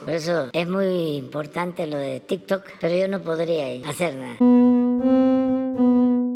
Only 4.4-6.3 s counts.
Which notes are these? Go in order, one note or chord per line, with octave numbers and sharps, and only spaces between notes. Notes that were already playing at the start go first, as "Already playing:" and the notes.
Already playing: B3
C4
B3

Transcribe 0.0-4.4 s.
Por eso es muy importante lo de TikTok, pero yo no podría hacer nada.